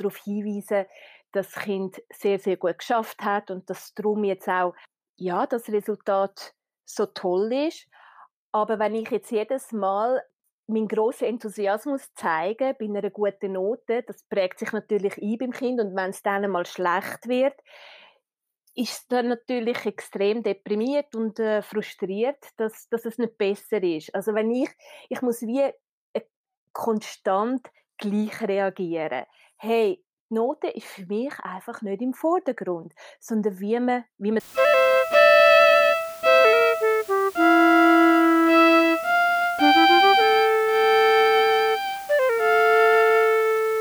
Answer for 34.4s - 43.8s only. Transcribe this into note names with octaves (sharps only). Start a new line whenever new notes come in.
C5 E5
D5
C5
D5 E5
C5 E5
A4
A#4
A4
G4
E4 F5
E5
F5
D4 G5
E4
F4
G4
A#4
A4
G5
D5
C5
A#4
A4 F5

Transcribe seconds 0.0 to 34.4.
darauf hinweisen, dass das Kind sehr, sehr gut geschafft hat und dass darum jetzt auch ja, das Resultat so toll ist. Aber wenn ich jetzt jedes Mal meinen grossen Enthusiasmus zeigen bei einer guten Note, das prägt sich natürlich ein beim Kind und wenn es dann mal schlecht wird, ist dann natürlich extrem deprimiert und äh, frustriert, dass, dass es nicht besser ist. Also wenn ich, ich muss wie äh, konstant gleich reagieren. Hey, die Note ist für mich einfach nicht im Vordergrund, sondern wie wir, wie wir